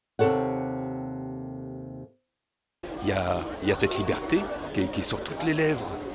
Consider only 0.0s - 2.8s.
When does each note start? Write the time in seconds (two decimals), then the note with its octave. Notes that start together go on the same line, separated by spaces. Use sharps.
0.19 D#2 C3 F#3 A4 C#5 F#5